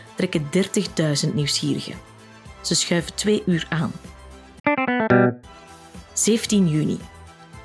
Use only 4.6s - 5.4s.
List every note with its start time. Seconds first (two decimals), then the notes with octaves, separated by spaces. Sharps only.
4.67 D4
4.78 C4
4.88 B3
5.00 A3
5.10 B2 G3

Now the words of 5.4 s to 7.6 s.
17 juni.